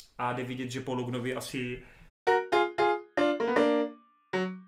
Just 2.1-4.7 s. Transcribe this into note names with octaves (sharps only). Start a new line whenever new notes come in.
F#4 A#4
F4 G#4
F4 G#4
D4 F4
A#3
B3
A#3 D4
F#3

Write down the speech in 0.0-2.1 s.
a jde vidět, že Paul Lugnovi asi